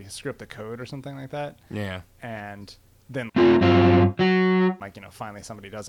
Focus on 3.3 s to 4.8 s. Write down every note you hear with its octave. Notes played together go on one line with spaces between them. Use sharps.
A3 C4 F4 A4
G2 F#3 C4 F4
F#3 F#4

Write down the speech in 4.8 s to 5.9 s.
like you know finally somebody does